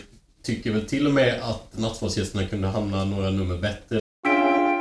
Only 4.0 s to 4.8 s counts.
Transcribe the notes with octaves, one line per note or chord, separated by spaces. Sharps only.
C#4 D4 F4 G#4 E5 G5 B6 D7